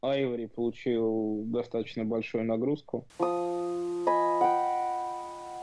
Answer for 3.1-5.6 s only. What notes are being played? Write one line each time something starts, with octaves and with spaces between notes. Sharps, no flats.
F3 D#6
D#5 G#5 B5
F#5 G5